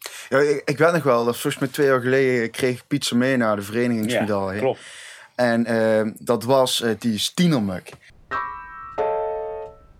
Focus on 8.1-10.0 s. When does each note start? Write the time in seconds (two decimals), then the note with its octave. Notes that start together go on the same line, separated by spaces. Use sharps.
8.31 B5 C#6 D6 E6 G6 A#6
8.98 A4 C#5 D#5 F5 A5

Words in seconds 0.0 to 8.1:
Ja, ik, ik weet nog wel, dat volgens mij twee jaar geleden kreeg ik pizza mee naar de verenigingsmedaille. klopt. En dat was eh, die Stienermuk.